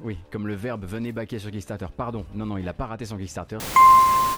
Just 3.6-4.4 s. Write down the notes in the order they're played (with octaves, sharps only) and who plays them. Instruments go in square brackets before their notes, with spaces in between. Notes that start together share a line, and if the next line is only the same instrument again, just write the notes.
[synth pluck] C6